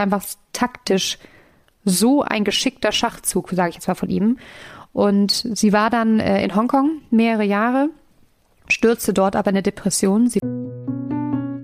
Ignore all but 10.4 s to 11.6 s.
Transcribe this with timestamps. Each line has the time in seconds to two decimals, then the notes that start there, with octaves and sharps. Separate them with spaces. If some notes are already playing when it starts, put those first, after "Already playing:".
10.42 B2 B3
10.65 B2
10.87 B2 C#4
11.10 B2 D4
11.32 B2 C#4